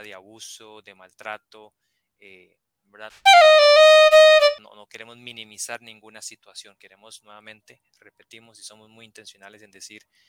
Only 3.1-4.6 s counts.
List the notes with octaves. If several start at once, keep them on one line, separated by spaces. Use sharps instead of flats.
G5
F5
D#5
D5
D#5
D#5
D5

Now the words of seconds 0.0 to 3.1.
De abuso, de maltrato, ¿verdad?